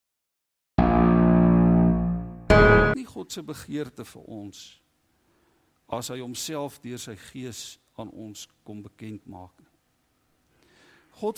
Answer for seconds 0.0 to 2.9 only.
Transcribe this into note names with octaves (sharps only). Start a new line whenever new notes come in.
A#1
D1 E2 G#2 G#3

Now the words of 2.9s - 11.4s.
nie God se begeerte vir ons as hy homself deur sy gees aan ons kom bekend maak nie. God